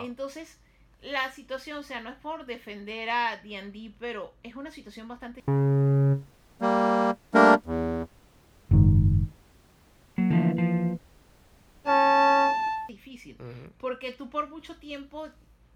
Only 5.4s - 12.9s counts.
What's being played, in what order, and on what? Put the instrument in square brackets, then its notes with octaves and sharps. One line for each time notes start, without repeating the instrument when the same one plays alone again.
[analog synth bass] C#3
[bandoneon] G3 A#3
G3 A3 A#3 D4 A#4
E2
[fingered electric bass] F#1 G#2 D#3
[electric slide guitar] F#3 [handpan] A#3
[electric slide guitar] D3 F3 A3 [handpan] E3
[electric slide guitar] F3
[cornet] C#4 [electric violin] A5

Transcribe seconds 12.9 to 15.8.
difícil, porque tú por mucho tiempo